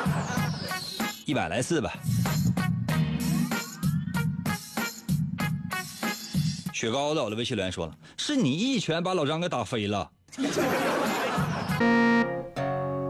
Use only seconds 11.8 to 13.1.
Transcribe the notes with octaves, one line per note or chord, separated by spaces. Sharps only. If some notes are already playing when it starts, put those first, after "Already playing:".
Already playing: F2 C#3 F3 A#3
F#2 C#3 F#3